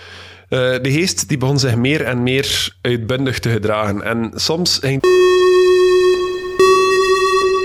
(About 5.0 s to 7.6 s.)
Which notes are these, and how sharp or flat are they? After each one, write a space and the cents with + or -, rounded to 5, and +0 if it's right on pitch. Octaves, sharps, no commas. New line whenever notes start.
F#4 -20
F#4 +35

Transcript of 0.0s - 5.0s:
Uh, de geest die begon zich meer en meer uitbundig te gedragen en soms ging